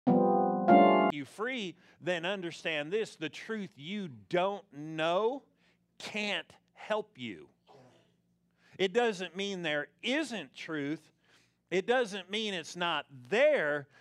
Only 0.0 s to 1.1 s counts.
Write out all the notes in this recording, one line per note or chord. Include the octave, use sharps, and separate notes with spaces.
F3 G3 B3 C4
G3 A3 C#4 D4 F4 F5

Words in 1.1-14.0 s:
you free, then understand this the truth you don't know can't help you. It doesn't mean there isn't truth. It doesn't mean it's not there,